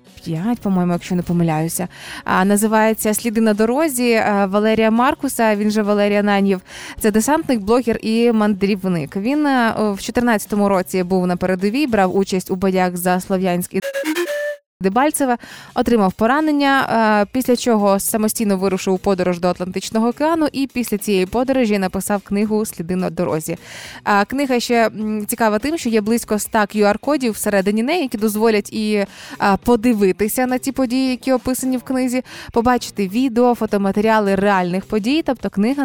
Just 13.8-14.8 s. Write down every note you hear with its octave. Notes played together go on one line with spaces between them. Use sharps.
C#5
C#5
D#4
F4
D5